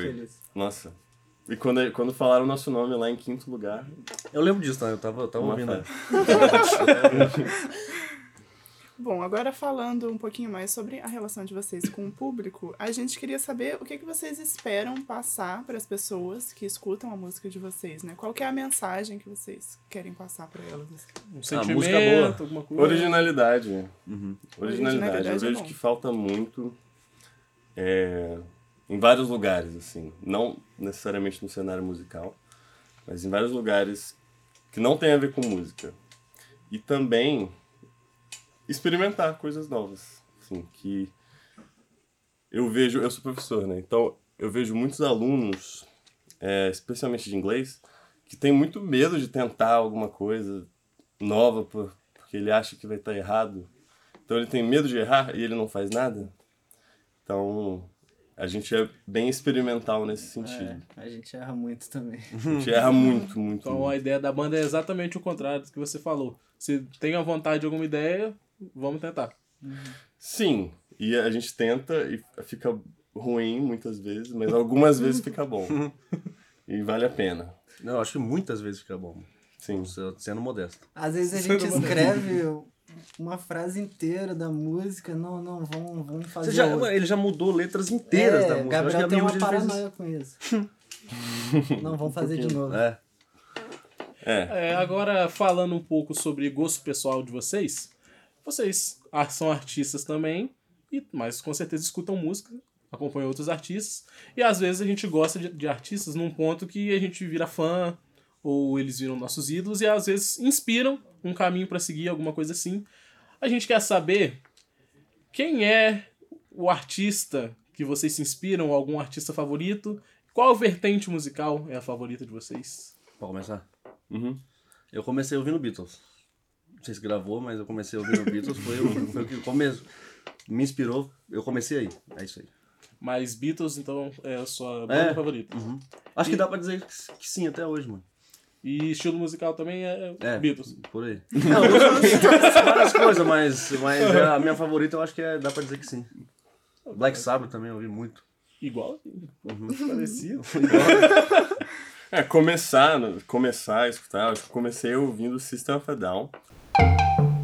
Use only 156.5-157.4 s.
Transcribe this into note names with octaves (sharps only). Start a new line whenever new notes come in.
G5
F2 D#3 F5
G5
D3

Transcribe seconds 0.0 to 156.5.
feliz. Nossa. E quando, quando falaram o nosso nome lá em quinto lugar, Eu lembro disso, tá? Eu tava, eu tava uma ouvindo. Bom, agora falando um pouquinho mais sobre a relação de vocês com o público, a gente queria saber o que, que vocês esperam passar para as pessoas que escutam a música de vocês, né? Qual que é a mensagem que vocês querem passar para elas? assim? Um música sentimento, boa. alguma coisa. Originalidade. Uhum. Originalidade. Originalidade Eu é vejo bom. que falta muito é, em vários lugares, assim. Não necessariamente no cenário musical, mas em vários lugares que não tem a ver com música. E também experimentar coisas novas. Assim, que eu vejo, eu sou professor, né? Então eu vejo muitos alunos, é, especialmente de inglês, que tem muito medo de tentar alguma coisa nova por- porque ele acha que vai estar errado. Então ele tem medo de errar e ele não faz nada. Então a gente é bem experimental nesse sentido. É, a gente erra muito também. A gente erra muito, muito. Então a muito. ideia da banda é exatamente o contrário do que você falou. Se tem a vontade de alguma ideia, vamos tentar. Sim, e a gente tenta e fica ruim muitas vezes, mas algumas vezes fica bom. E vale a pena. Não, acho que muitas vezes fica bom. Sim. Sendo- modesto. Às vezes a gente escreve uma frase inteira da música, não, não, vamos, vamos fazer Você já, outra. ele já mudou letras inteiras é, da música. Gabriel acho que tem uma paranoia com isso. não, vamos fazer de novo. É. É, É, agora falando um pouco sobre gosto pessoal de vocês, vocês ah, são artistas também, e, mas com certeza escutam música, acompanham outros artistas, e às vezes a gente gosta de, de artistas num ponto que a gente vira fã, ou eles viram nossos ídolos, e às vezes inspiram um caminho pra seguir, alguma coisa assim. A gente quer saber quem é o artista que vocês se inspiram, ou algum artista favorito, qual vertente musical é a favorita de vocês? Pode começar? Uhum. Eu comecei ouvindo Beatles. Não sei se gravou, mas eu comecei ouvindo Beatles. Foi, o- foi o que começo. Me inspirou. Eu comecei aí. É isso aí. Mas Beatles, então, é a sua banda É. favorita. Acho que dá pra dizer que, que sim até hoje, mano. E estilo musical também é, É. Beatles. Por aí. Não, eu gosto várias coisas, mas, mas é a minha favorita eu acho que é, dá pra dizer que sim. Black Sabbath também eu ouvi muito. Igual, Uhum. parecido. É, começar, no- começar a escutar, acho que eu comecei ouvindo System of a Down,